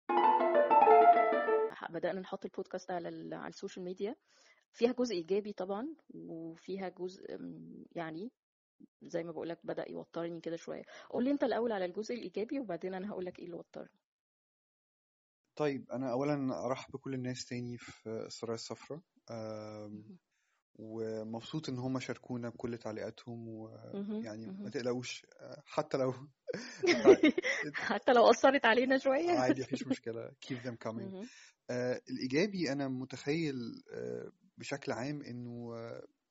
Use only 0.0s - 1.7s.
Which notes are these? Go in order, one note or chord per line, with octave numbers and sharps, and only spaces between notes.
F4 G#5
B5
B4 A5
F4 E5
B4 D5
E4 A5
G#5
A4 F5
E4 F5
A4 E5
E4 D5
A4